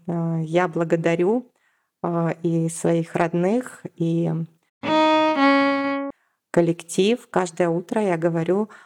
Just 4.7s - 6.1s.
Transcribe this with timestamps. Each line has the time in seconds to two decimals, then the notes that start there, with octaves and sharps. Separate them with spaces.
4.85 D#4
5.39 C#4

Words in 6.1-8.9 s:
коллектив. Каждое утро я говорю,